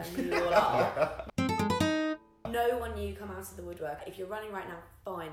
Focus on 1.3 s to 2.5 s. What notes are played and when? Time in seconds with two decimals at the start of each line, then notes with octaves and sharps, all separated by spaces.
1.38 C4
1.49 A4
1.59 G#3
1.70 B4
1.80 D#4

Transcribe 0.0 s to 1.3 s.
who you all are.